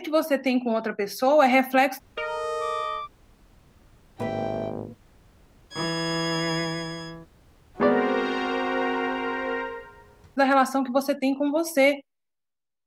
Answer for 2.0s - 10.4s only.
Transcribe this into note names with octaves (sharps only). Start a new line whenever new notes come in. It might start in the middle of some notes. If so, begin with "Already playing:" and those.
A4 A#4 D#5
D6
G#1 A2 A#3 G4 B4 E5 G5
E3 G#6
G#3 B3 C4 F#4 A#4 C5 D5 A#5